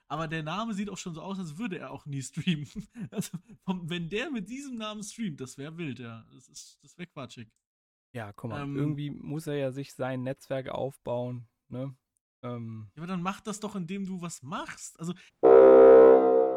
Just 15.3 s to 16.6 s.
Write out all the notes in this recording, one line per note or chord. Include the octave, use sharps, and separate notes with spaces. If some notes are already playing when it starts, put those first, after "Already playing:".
C2